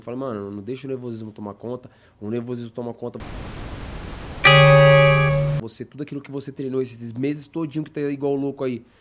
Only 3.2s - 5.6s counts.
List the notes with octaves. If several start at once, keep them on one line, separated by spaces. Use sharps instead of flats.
D3 G4 G#4 C#5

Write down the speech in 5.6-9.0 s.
Você, tudo aquilo que você treinou esses meses todinho que tá igual louco aí,